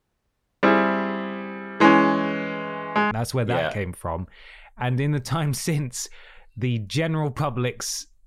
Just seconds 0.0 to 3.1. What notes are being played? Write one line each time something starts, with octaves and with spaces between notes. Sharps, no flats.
G3 C4 E4 G#4
E3 G#3 C#4
G#3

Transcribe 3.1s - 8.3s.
That's where that Yeah. came from. And in the time since, the general public's